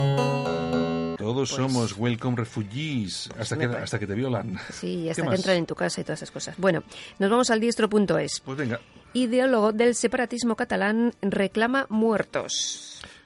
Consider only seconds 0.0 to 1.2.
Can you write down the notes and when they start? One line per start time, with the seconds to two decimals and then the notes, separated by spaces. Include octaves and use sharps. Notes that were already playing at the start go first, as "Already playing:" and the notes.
Already playing: C#3
0.18 B3
0.46 E2
0.73 E2